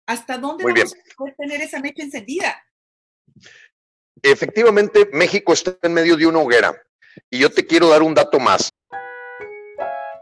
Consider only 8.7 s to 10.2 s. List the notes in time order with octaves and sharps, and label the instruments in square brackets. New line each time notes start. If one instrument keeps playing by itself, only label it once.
[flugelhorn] B4 [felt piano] G5 G#6
[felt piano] G#4 C#7
[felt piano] C#5 E5 F5 [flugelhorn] G#5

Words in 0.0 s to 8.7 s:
¿Hasta dónde vamos a poder tener esa mecha encendida? Efectivamente, México está en medio de una hoguera. Y yo te quiero dar un dato más.